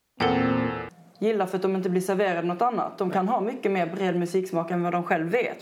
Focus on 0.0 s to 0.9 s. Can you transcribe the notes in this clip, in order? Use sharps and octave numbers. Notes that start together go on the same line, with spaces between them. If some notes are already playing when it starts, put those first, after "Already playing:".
E2 A#2 C4 A4 A#4 F#5 G5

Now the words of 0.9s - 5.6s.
gillar för att de inte blir serverade något annat. De kan ha mycket mer bred musiksmak än vad de själv vet.